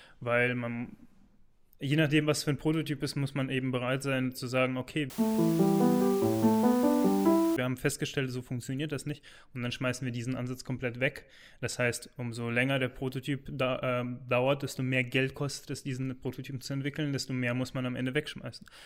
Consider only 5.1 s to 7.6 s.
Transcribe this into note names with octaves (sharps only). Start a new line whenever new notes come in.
A3
E3
G3
B3
G4
A2
A3
B3
D4
G3
E4